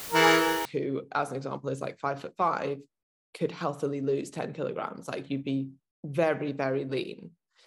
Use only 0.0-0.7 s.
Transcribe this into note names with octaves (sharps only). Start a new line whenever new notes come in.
E3 G#4 A#4